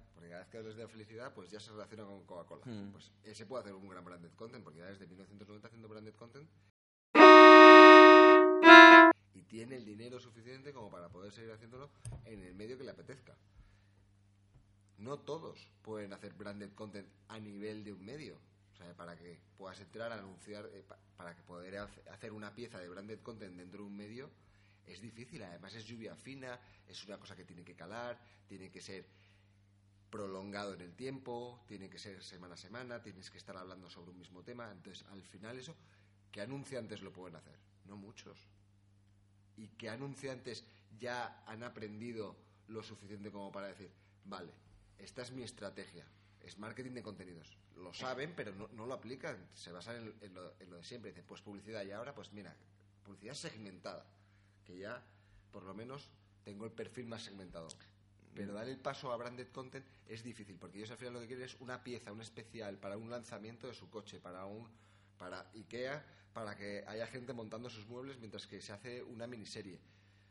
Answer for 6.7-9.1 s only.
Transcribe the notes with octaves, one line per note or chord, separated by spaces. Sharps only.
D#4 F#4
E4 F4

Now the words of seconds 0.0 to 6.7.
Porque cada vez que hables de la felicidad, pues ya se relaciona con Coca-Cola. Hmm. Pues ese puede hacer un gran branded content, porque ya desde 1990 haciendo branded content